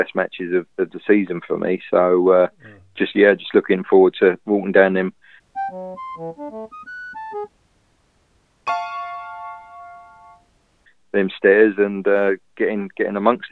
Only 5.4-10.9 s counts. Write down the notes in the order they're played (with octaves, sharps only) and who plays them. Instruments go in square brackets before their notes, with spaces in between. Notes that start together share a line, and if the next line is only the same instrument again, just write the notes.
[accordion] G5
F#3
C6
E3
D4
A3
D#6
F#6
A5
G#4
[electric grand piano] F5 A5 C#6 D#7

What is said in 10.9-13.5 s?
them stairs and uh, getting getting amongst